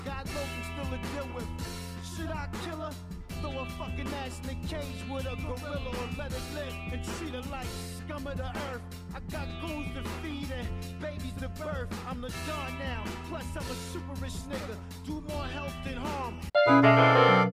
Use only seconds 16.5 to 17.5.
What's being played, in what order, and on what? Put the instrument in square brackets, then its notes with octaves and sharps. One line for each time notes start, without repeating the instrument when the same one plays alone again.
[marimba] D5 [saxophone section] F5
[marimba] B2 C#4 [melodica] E4 G#4 B4
[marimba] B2 E5 [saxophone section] G#3 [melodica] A4 D5 F5
[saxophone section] E3 G#3 C4
[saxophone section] B2 C4 [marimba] A#4 B4
[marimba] F#3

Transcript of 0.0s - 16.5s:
God knows I'm still to deal with. Should I kill her? Throw a fucking ass in a cage with a gorilla or let her live and treat her like scum of the earth. I got goons to feed and babies to birth. I'm the Don now, plus I'm a super rich nigga. Do more help than harm.